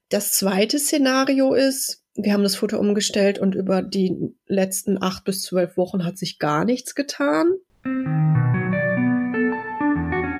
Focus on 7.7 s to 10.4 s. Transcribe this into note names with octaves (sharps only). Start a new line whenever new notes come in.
C4
D#3
B2
F#3
D5
B3
A4
A5
D4
E2
F#4
C#4